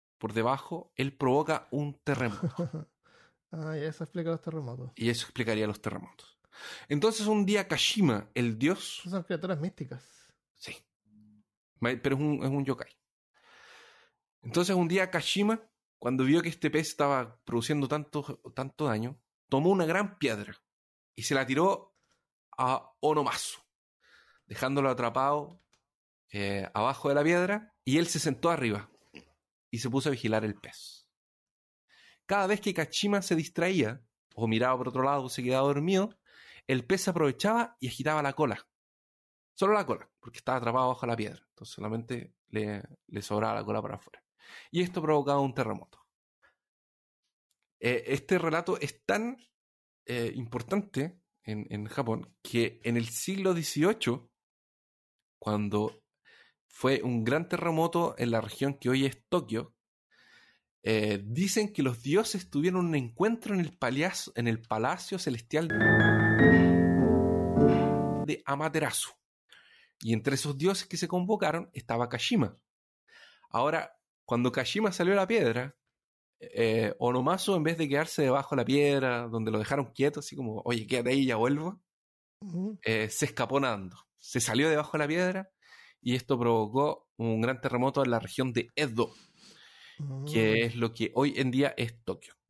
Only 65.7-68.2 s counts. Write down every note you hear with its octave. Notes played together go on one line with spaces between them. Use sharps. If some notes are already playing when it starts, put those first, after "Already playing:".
Already playing: A2 E3 G#3 G#6
A2 E3 G#3 A6
G#6
A6
F2 C3 F3 A3 C4 A#6
F2 C3 F3 A3 C4
C#3 F#3 A3 D4